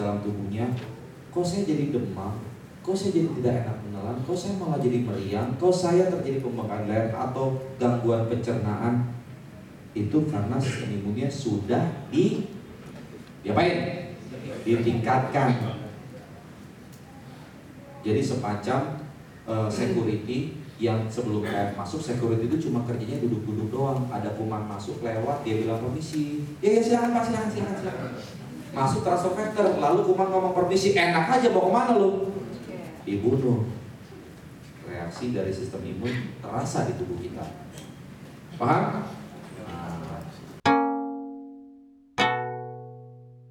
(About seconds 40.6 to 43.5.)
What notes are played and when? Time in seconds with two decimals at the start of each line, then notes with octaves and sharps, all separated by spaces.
40.65 A#3 C#4
42.18 B2 F#4 A4